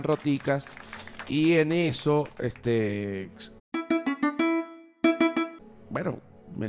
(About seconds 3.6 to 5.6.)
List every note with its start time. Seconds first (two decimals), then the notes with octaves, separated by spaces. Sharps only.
3.74 E4
3.90 E4
4.06 C#4
4.23 D4
4.39 E4
5.04 E4
5.20 E4
5.36 E4